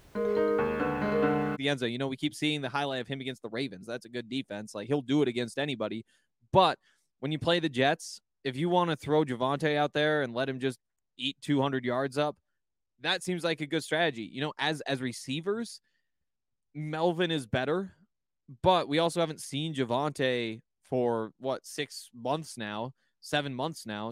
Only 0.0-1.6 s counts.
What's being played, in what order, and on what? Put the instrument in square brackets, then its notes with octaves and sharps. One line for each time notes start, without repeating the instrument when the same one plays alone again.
[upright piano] G#3 [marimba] A#4
[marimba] G#4
[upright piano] D#4 [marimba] A#4
[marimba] A#4
[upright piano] D#2
[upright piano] D3 [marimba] B4
[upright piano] G#3
[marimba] A#4
[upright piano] D3